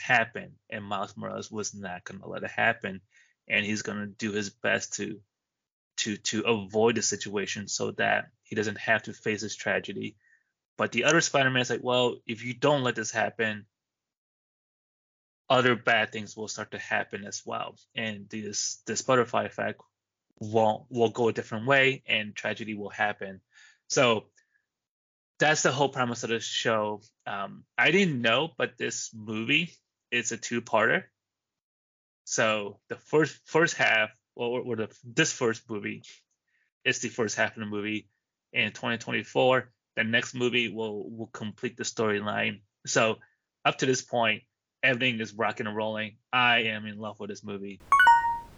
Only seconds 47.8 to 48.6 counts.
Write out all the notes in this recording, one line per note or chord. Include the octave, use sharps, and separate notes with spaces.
C#6
F#6
A#5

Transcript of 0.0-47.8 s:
happen, and Miles Morales was not going to let it happen, and he's going to do his best to to to avoid the situation so that he doesn't have to face this tragedy. But the other Spider-Man is like, well, if you don't let this happen, other bad things will start to happen as well, and this this butterfly effect won't will go a different way, and tragedy will happen. So that's the whole premise of the show. Um, I didn't know, but this movie is a two-parter. So the first first half, or, or the this first movie, is the first half of the movie. In 2024, the next movie will will complete the storyline. So up to this point, everything is rocking and rolling. I am in love with this movie,